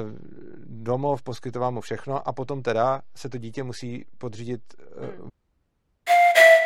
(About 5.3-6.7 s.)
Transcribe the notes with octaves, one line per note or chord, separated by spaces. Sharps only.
F5
E5